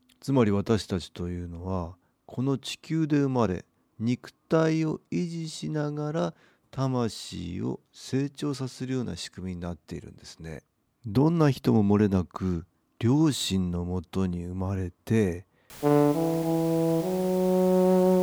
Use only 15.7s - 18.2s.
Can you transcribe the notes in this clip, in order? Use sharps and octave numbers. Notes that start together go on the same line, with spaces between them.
D3
E3
E3
F#3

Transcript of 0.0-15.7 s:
つまり私たちというのはこの地球で生まれ肉体を維持しながら魂を成長させるような仕組みになっているんですね。どんな人も漏れなく両親のもとに生まれて